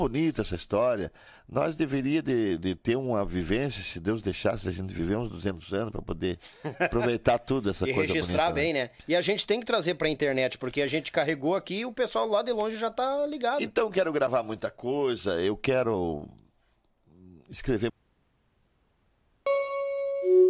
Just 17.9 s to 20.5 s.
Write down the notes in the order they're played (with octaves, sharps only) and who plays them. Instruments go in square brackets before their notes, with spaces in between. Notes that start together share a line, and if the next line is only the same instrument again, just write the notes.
[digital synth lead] C#5
[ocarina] F#4